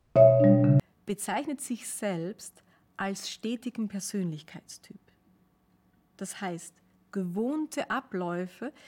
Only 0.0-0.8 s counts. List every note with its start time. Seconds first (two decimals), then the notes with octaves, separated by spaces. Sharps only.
0.16 B2 C#5 E5
0.40 G3 D4
0.64 C#3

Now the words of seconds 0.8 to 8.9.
bezeichnet sich selbst als stetigen Persönlichkeitstyp. Das heißt, gewohnte Abläufe